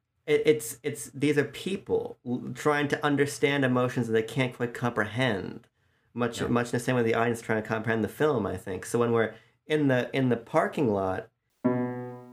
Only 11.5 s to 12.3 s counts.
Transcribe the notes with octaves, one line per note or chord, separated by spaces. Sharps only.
B2